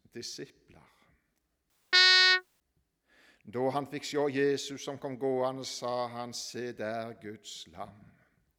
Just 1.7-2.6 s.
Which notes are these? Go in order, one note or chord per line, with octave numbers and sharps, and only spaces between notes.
F#4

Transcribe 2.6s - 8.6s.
Da han fikk se Jesus som kom gående, sa han, se der Guds lam.